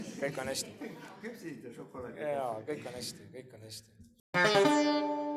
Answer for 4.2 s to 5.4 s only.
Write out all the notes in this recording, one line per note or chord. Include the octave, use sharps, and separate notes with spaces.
F3
G#3
G3
D4